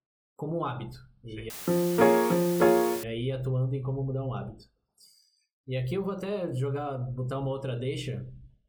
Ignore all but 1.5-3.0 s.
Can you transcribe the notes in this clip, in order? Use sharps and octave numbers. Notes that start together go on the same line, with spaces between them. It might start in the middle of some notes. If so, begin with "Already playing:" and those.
F3
A#3 F4 G#4 C#5
F3
A#3 F4 G#4 C#5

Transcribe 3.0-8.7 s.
aí atuando em como mudar um hábito. E aqui eu vou até jogar, botar uma outra deixa,